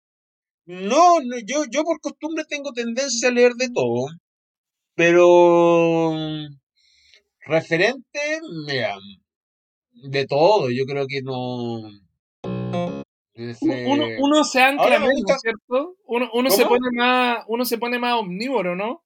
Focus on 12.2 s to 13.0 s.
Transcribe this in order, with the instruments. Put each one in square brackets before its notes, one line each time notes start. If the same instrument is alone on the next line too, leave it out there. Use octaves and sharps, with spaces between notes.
[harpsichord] B1
F3
C#2